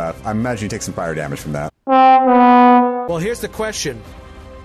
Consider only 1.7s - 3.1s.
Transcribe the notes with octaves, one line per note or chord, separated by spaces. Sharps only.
C4
B3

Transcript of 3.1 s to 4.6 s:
Well, here's the question.